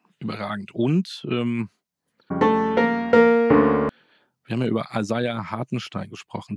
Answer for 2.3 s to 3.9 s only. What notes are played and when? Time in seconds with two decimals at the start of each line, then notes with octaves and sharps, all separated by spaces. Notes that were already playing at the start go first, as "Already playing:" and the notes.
Already playing: F2 C#3 G3
2.41 A3 A4
2.77 A#3 A#4
3.13 A#3 A#4
3.50 D2 D3 A3 C#4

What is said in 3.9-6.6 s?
wir haben ja über Isaiah Hartenstein gesprochen.